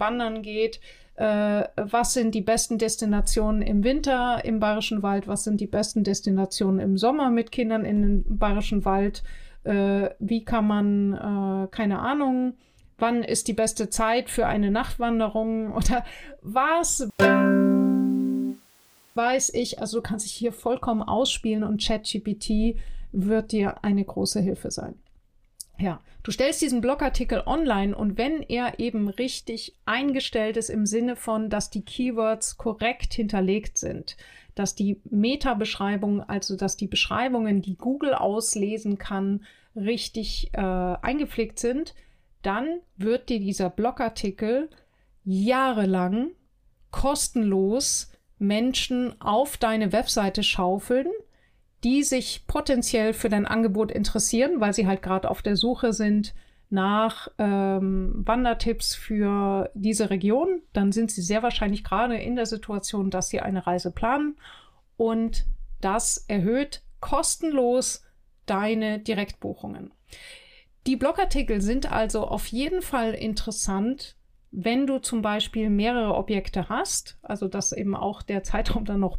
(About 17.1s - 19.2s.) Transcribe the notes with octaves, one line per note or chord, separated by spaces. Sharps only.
G3 C4 E5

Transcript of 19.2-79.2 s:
weiß ich. Also du kannst dich hier vollkommen ausspielen und ChatGPT wird dir eine große Hilfe sein. Ja, du stellst diesen Blogartikel online und wenn er eben richtig eingestellt ist im Sinne von, dass die Keywords korrekt hinterlegt sind, dass die Meta-Beschreibungen, also dass die Beschreibungen, die Google auslesen kann, richtig äh, eingepflegt sind, dann wird dir dieser Blogartikel jahrelang kostenlos Menschen auf deine Webseite schaufeln, die sich potenziell für dein Angebot interessieren, weil sie halt gerade auf der Suche sind nach ähm, Wandertipps für diese Region, dann sind sie sehr wahrscheinlich gerade in der Situation, dass sie eine Reise planen und das erhöht kostenlos deine Direktbuchungen. Die Blogartikel sind also auf jeden Fall interessant wenn du zum Beispiel mehrere Objekte hast, also dass eben auch der Zeitraum dann noch